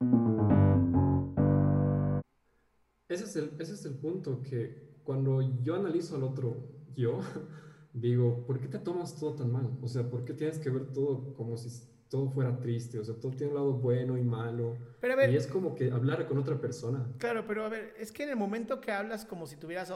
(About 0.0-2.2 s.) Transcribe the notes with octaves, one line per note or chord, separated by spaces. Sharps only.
B2
A#2
A2
G#2
G1 G2
F2
F#1 F#2
G1 G2